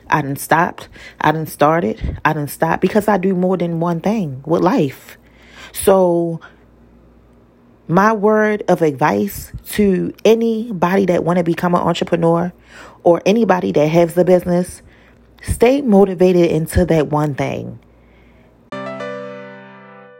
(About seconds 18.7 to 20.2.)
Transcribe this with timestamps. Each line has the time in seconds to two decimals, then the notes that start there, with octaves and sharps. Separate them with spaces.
18.72 C3 G3 D5
18.86 E5
19.00 B4 D5